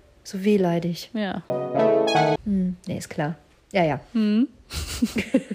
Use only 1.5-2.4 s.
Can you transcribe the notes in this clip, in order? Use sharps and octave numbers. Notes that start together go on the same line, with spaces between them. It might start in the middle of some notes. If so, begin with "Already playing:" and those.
Already playing: C#3 F#3 B3 D#5
C#3 E3 A3
G#5
D#3 A3 F#5